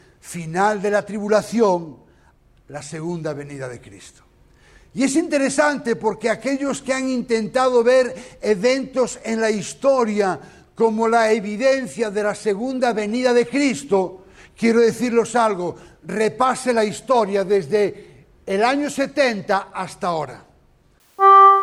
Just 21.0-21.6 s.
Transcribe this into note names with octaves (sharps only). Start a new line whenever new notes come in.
G4